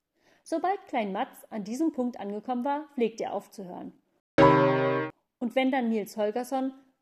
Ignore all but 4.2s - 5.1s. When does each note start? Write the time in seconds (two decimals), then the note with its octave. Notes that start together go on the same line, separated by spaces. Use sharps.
4.38 C3 D#3 C#5 B5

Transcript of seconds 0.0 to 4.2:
Sobald Klein Matz an diesem Punkt angekommen war, pflegte er aufzuhören.